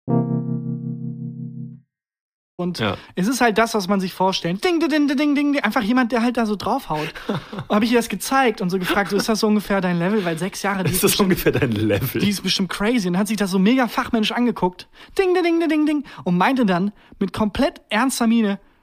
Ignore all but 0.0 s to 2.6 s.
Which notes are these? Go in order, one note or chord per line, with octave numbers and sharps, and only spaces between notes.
C3 E3 A#3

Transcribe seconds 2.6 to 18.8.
Und Ja. es ist halt das, was man sich vorstellt. Ding, ding, ding, ding, ding, ding. Einfach jemand, der halt da so draufhaut. und habe ich ihr das gezeigt und so gefragt, so ist das so ungefähr dein Level? Weil sechs Jahre, die Ist das bestimmt- ungefähr dein Level? die ist bestimmt crazy. Und hat sich das so mega fachmännisch angeguckt. Ding, ding, ding, ding, ding. Und meinte dann mit komplett ernster Miene,